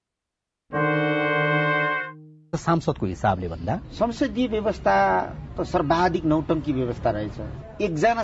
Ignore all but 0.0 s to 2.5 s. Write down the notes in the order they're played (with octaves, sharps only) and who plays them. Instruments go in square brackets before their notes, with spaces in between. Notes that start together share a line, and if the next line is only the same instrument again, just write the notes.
[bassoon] D3 [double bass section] D#3 [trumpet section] F#4 C5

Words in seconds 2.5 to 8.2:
अ सांसदको हिसाबले भन्दा। संसदीय व्यवस्था त सर्वाधिक नौटङ्की व्यवस्था रहेछ। एकजना